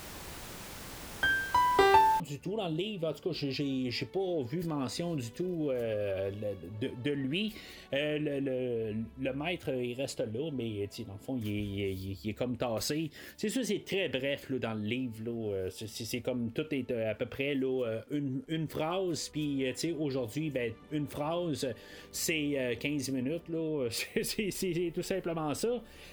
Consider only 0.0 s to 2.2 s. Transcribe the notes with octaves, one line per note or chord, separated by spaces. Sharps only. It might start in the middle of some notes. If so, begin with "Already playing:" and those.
G6
B5
G4
A5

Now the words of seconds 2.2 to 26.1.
du tout dans le livre. En tout cas, j'ai pas vu mention du tout euh, de, lui. Euh, le, maître, il reste là, mais dans le fond, il est, comme tassé. C'est sûr, c'est très bref dans le livre. Euh, c'est, comme tout est à peu près là, une, phrase, puis aujourd'hui, ben, une phrase, c'est 15 minutes. Là. c'est, tout simplement ça.